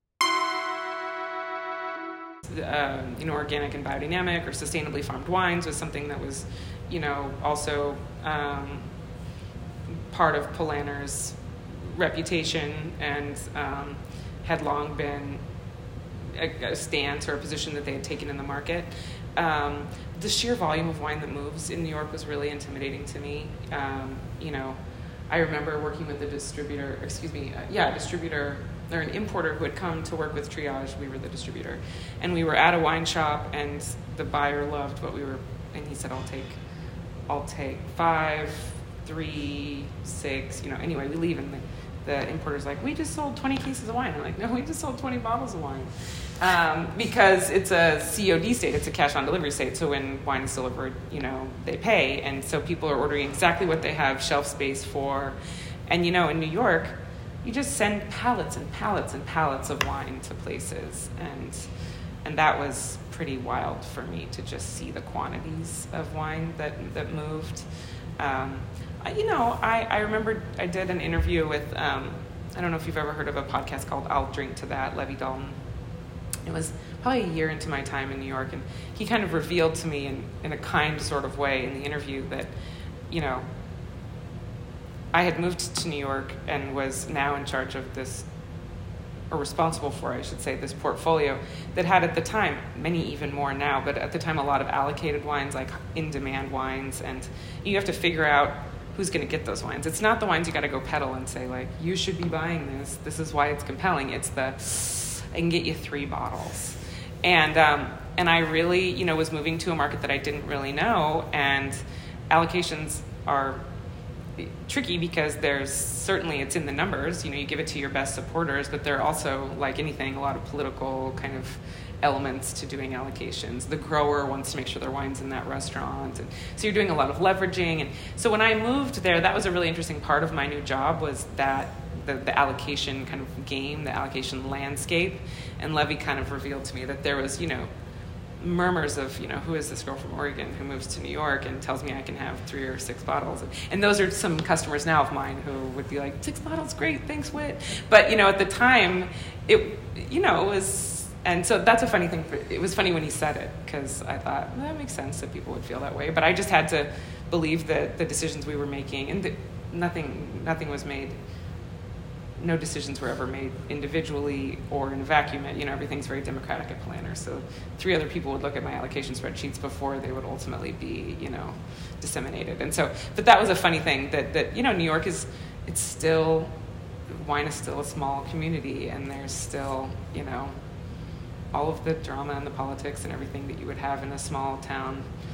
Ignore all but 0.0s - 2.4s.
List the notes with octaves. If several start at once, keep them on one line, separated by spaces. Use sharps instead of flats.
E4 F#4 C6